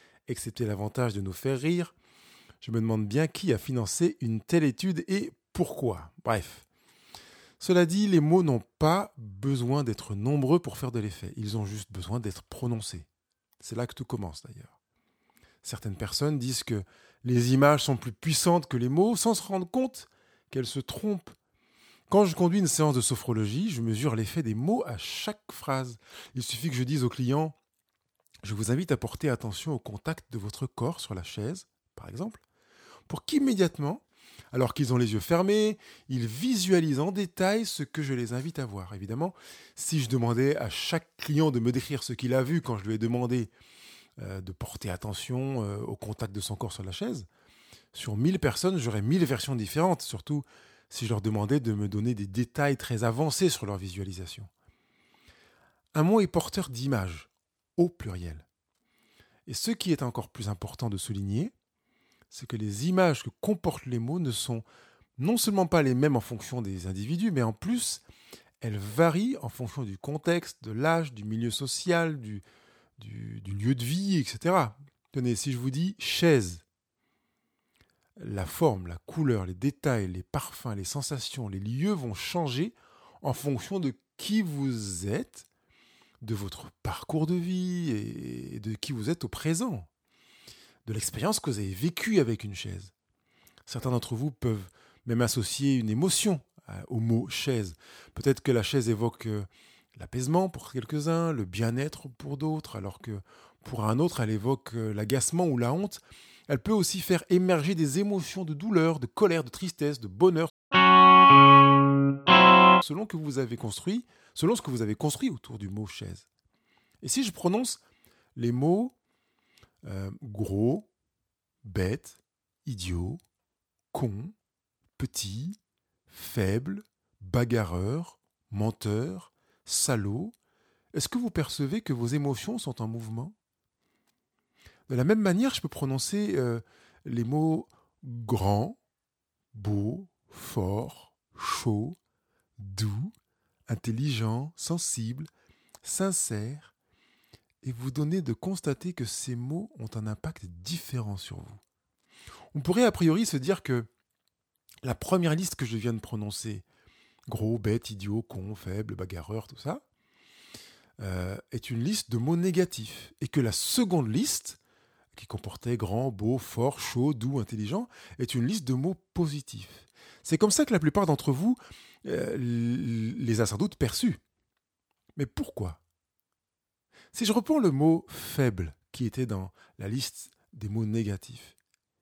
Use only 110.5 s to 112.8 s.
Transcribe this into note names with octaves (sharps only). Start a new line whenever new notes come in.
F#3 C#4 F#4
C#3
F#3 C4 E4 F4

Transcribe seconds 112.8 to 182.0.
selon que vous avez construit, selon ce que vous avez construit autour du mot chaise. Et si je prononce les mots gros, bête, idiot, con, petit, faible, bagarreur, menteur, salaud, est-ce que vous percevez que vos émotions sont en mouvement? De la même manière, je peux prononcer euh, les mots grand, beau, fort, chaud, doux, intelligent, sensible, sincère, et vous donner de constater que ces mots ont un impact différent sur vous. On pourrait a priori se dire que la première liste que je viens de prononcer, gros, bête, idiot, con, faible, bagarreur, tout ça, euh, est une liste de mots négatifs. Et que la seconde liste, qui comportait grand, beau, fort, chaud, doux, intelligent, est une liste de mots positifs. C'est comme ça que la plupart d'entre vous euh, les a sans doute perçus. Mais pourquoi? Si je reprends le mot faible qui était dans la liste des mots négatifs,